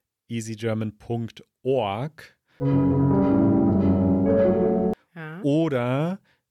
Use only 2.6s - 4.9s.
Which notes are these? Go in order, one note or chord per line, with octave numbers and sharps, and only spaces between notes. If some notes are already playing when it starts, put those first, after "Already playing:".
Already playing: C#3 B4
F#2
C#3
G3
A2
G3
F#2
F#2
F#2
A3 C#5
F#3
A3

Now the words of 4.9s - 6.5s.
Ja. oder